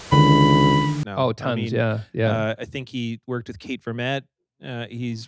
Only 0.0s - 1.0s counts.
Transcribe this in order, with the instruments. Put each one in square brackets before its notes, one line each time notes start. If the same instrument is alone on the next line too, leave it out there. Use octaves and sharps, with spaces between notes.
[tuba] C#2 [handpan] D3 D#3 [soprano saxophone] B5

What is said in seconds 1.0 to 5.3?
now? Oh, I tons, mean, yeah, yeah. Uh, I think he worked with Kate Vermette. Uh, he's